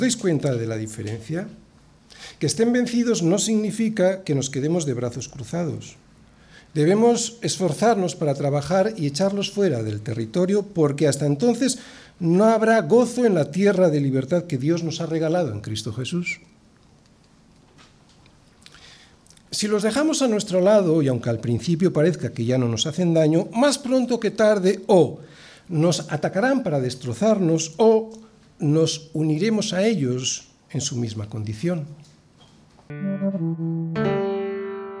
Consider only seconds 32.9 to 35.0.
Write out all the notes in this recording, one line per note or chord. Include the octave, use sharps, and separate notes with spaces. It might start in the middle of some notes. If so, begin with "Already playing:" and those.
Already playing: D3
G3
G3
G3
E3
E3
D3 A3
G3